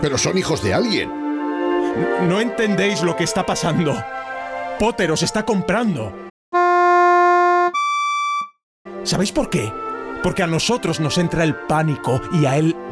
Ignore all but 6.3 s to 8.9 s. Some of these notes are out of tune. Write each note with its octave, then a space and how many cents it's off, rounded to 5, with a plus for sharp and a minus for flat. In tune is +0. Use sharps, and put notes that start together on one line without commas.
F4 +20
D6 -15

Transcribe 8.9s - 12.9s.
¿Sabéis por qué? Porque a nosotros nos entra el pánico y a él